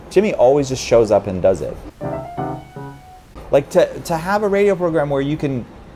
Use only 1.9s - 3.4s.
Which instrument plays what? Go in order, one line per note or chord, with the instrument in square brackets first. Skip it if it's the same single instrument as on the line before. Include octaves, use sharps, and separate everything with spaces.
[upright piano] C#2 C3 D#3 D5
E5
F5
C#2 C3 D#3 F#5
C#3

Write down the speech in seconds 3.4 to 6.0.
Like to to have a radio program where you can